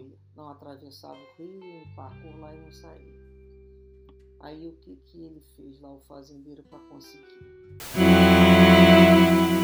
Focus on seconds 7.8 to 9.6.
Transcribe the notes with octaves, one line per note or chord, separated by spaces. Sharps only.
F2 F#3 E4